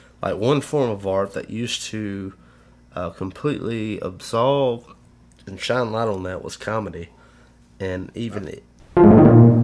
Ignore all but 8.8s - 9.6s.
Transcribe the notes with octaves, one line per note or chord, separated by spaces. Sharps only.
F3
G#2
A2
D#3
A#2